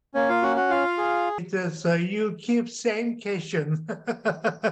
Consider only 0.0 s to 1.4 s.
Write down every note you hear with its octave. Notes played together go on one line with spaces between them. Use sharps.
A#3 C#4 C#5
F4 F5
C#4 F#4 F#5
F#4 F#5
F4 F5
G#4